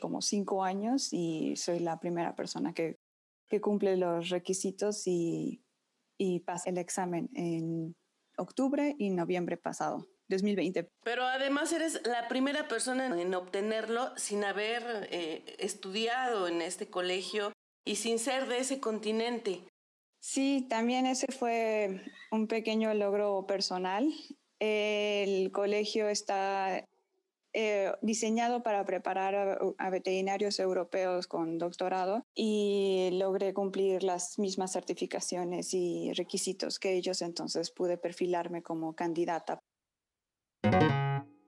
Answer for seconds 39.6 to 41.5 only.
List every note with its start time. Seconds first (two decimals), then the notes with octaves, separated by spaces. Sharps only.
40.64 G#2
40.72 F#2
40.80 D#3
40.89 C#3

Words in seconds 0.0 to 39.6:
como cinco años y soy la primera persona que, que cumple los requisitos y, y pasa el examen en octubre y noviembre pasado. 2020. Pero además eres la primera persona en obtenerlo sin haber eh, estudiado en este colegio y sin ser de ese continente. Sí, también ese fue un pequeño logro personal. El colegio está eh, diseñado para preparar a, a, veterinarios europeos con doctorado y logré cumplir las mismas certificaciones y requisitos que ellos, entonces pude perfilarme como candidata